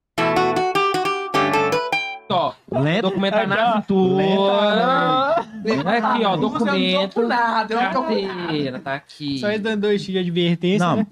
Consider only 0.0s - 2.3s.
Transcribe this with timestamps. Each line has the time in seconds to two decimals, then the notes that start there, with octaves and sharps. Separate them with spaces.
0.18 E2 B2 A3 E4
0.36 F#4
0.56 F#4
0.75 G4
0.94 F#4
1.05 G4
1.34 G2 D3 A3 C#4 G4
1.53 A4
1.72 B4
1.92 G5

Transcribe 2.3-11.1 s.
ó. O Lento. documento tá na cintura. Aqui, ó, documento. Eu não tô com nada, eu tô com Carteira, tá aqui. Só eles dando dois tiros de advertência, Não, né?